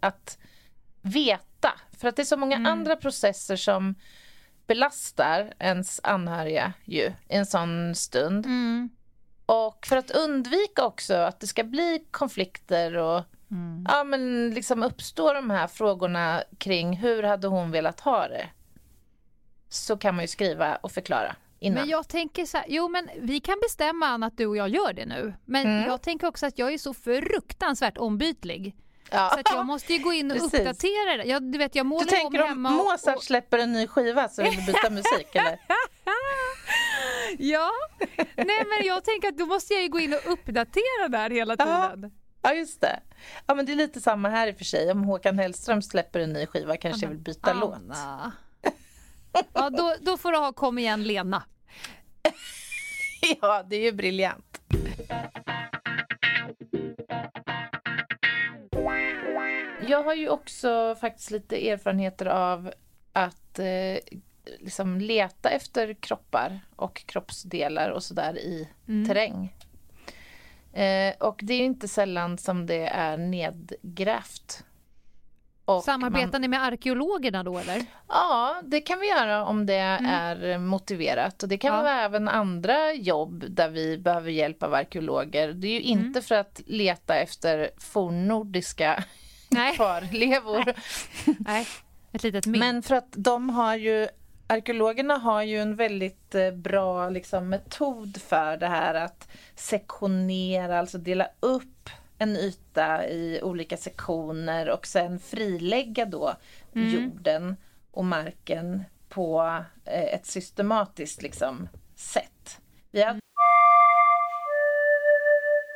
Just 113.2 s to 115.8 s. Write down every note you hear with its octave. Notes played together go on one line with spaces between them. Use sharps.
F5 D6
D5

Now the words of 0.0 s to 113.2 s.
att veta. För att det är så många andra processer som belastar ens anhöriga ju i en sån stund. Mm. Och för att undvika också att det ska bli konflikter och Mm. ja, men liksom uppstår de här frågorna kring hur hade hon velat ha det? Så kan man ju skriva och förklara innan. Men jag tänker så här, jo men vi kan bestämma Anna att du och jag gör det nu. Men Mm. jag tänker också att jag är så fruktansvärt ombytlig. ja. Så att jag måste ju gå in och Precis. uppdatera det. Jag, du vet, jag Du tänker om om hemma och, Mozart och, släpper en ny skiva så vill du byta musik eller? Ja, nej men jag tänker att då måste jag ju gå in och uppdatera där hela Ja. tiden. Ja just det. Ja men det är lite samma här i och för sig. Om Håkan Hellström släpper en ny skiva kanske jag vill byta låt. Anna. Ja, då, då får du ha Kom igen Lena. Ja det är ju briljant. Jag har ju också faktiskt lite erfarenheter av att eh, liksom leta efter kroppar och kroppsdelar och sådär i terräng. Eh, och det är ju inte sällan som det är nedgrävt. Och man- Samarbetar ni med arkeologerna då eller? Ja, det kan vi göra om det är motiverat. Och det kan Ja. vara även andra jobb där vi behöver hjälp av arkeologer. Det är ju inte för att leta efter fornnordiska Nej. kvarlevor. Nej, ett litet mynt. Men för att de har ju Arkeologerna har ju en väldigt eh, bra liksom, metod för det här att sektionera, alltså dela upp en yta i olika sektioner och sen frilägga då jorden och marken på eh, ett systematiskt liksom, sätt. Vi har